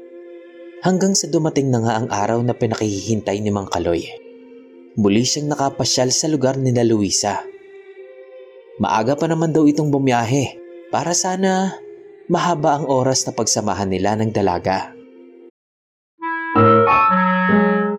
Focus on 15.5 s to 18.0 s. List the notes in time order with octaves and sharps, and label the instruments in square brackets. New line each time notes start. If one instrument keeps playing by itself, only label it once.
[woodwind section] E4
[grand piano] A2 E6 [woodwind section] A#4
[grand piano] A5 E6 [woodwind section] C#6 D#6
[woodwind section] F#3
[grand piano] G#3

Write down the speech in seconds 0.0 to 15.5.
Hanggang sa dumating na nga ang araw na pinakihintay ni Mang Kaloy. Muli siyang nakapasyal sa lugar nila Luisa. Maaga pa naman daw itong bumiyahe para sana mahaba ang oras na pagsamahan nila ng dalaga.